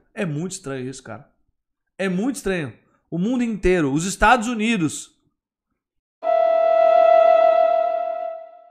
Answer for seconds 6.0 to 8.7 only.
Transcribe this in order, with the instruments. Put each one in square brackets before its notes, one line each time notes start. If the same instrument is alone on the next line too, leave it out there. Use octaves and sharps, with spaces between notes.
[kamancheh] E5 F5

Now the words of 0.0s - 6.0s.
É muito estranho isso, cara. É muito estranho. O mundo inteiro, os Estados Unidos.